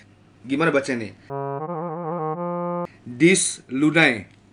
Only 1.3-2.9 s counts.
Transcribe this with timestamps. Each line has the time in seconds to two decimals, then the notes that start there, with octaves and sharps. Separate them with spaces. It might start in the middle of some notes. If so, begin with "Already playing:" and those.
Already playing: C#3
1.59 D#3
1.67 F3
1.74 D#3
1.81 F3
1.89 D#3
1.96 F3
2.04 D#3
2.11 F3
2.19 D#3
2.35 F3